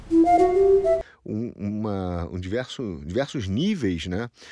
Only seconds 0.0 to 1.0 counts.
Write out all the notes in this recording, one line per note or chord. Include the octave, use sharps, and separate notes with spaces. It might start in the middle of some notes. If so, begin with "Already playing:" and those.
E4
F5
F#4
G4
E5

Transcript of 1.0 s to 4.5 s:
um, uma, um diverso, diversos níveis né,